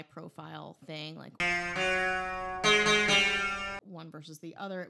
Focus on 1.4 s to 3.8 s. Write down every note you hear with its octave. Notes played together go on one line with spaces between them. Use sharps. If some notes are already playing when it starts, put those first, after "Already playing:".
Already playing: F3
F#3
G#3
G#3
G3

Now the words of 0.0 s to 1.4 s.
profile thing, like